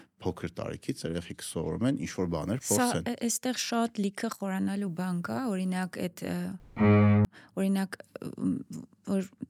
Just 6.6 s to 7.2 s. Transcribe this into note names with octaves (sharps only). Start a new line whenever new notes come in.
G#2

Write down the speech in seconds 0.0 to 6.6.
փոքր տարիքից երեխեք սովորում են ինչ որ բաներ փոխեն։ Սա այստեղ շատ լիքը խորանալու բան կա, օրինակ այդ